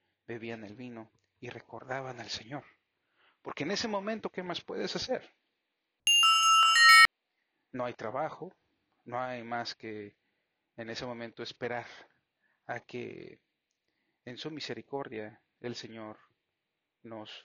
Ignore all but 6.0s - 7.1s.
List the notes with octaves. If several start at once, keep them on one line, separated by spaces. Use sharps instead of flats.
F7
E6
F7
E6
A#6
C#7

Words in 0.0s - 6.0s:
bebían el vino y recordaban al Señor. Porque en ese momento, ¿qué más puedes hacer?